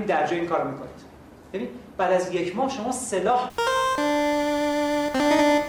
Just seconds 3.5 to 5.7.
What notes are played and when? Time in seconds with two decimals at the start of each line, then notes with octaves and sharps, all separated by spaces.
3.58 A#4
3.67 C5
3.98 D4
5.14 C4
5.20 D4
5.31 D#4
5.39 D4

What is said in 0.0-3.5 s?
درجه این کارو می‌کنید. ببین بعد از یک ماه شما سلاح